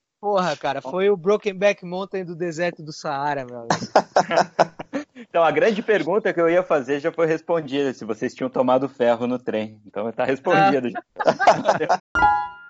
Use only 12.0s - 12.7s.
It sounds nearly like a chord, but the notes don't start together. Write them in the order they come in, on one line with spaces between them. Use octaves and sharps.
F6 B5 G#5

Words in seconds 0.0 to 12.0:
Porra, cara, foi o Broken Back Mountain do deserto do Saara, meu amigo. então, a grande pergunta que eu ia fazer já foi respondida, se vocês tinham tomado ferro no trem. Então, tá respondido.